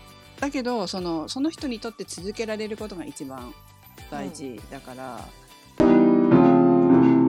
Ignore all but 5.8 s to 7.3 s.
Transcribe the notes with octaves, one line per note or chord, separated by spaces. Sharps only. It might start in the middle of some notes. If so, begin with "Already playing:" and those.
Already playing: E3 G3 B3 D#4
C#3 F3 A3 C4 F4
C3 E3 A3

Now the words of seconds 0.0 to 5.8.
だけどそのその人にとって続けられることが一番大事だから、